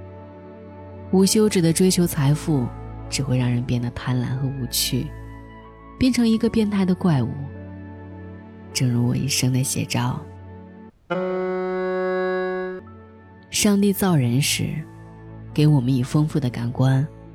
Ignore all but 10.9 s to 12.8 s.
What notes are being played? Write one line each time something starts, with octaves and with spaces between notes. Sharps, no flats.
F3
F#3